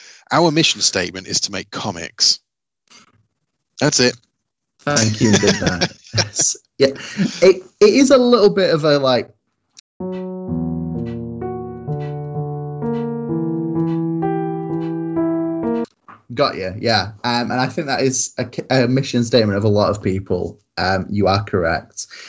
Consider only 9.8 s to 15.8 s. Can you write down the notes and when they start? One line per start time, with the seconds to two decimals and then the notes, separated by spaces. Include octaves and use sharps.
10.00 F#3
10.48 E2
10.95 A#2
11.41 F#4
11.87 D3
12.35 D3
12.82 A#3
13.29 E3
13.75 E3
14.22 G4
14.70 E3
15.16 E4
15.63 A#3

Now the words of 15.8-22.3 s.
got you. Yeah, um, and I think that is a, a mission statement of a lot of people. Um, you are correct.